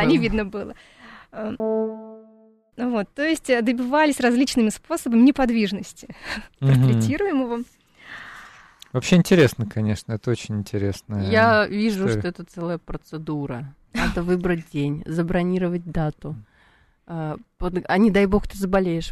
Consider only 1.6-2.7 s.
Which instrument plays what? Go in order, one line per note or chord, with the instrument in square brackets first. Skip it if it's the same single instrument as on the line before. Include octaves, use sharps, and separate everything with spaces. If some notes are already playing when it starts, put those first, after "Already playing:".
Already playing: [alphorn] A3